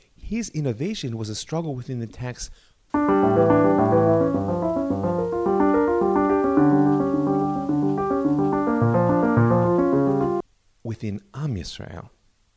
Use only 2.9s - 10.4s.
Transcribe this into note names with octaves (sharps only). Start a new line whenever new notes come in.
D4
G3
A2
E3
D4
G3
A2
E3
E4
C#4
G2
F3
E4
C#4
G2
F3
A#4
F4
G3
D4
A#4
F4
G3
D4
G4
C#4
D3
G3
G4
C#4
D3
G3
G4
C#4
D3
G3
G4
C#4
D3
G3
D4
A#3
A#2
F3
D4
A#3
A#2
F3
F4
C#4
C#3
G3
F4